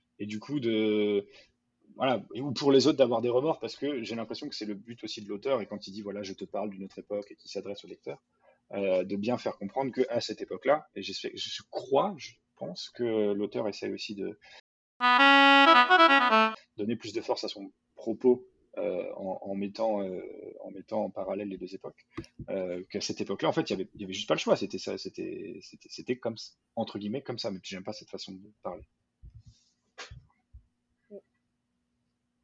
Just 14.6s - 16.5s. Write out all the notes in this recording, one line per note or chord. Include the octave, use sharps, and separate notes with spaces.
B3
C#4
E4
B3
F#4
E4
C#4
B3
A3